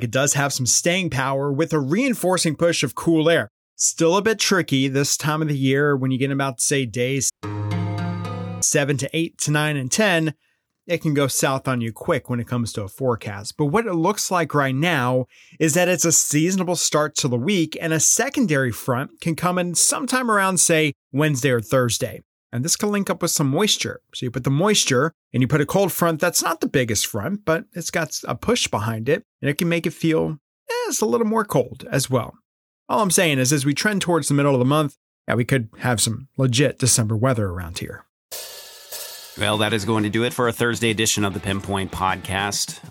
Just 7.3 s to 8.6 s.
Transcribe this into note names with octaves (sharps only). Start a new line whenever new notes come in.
G#2
F3
F3
B3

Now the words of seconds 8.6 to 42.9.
7 to 8 to 9 and 10. It can go south on you quick when it comes to a forecast. But what it looks like right now is that it's a seasonable start to the week, and a secondary front can come in sometime around, say, Wednesday or Thursday. And this can link up with some moisture. So you put the moisture and you put a cold front that's not the biggest front, but it's got a push behind it and it can make it feel eh, it's a little more cold as well. All I'm saying is as we trend towards the middle of the month, yeah, we could have some legit December weather around here. Well, that is going to do it for a Thursday edition of the Pinpoint Podcast.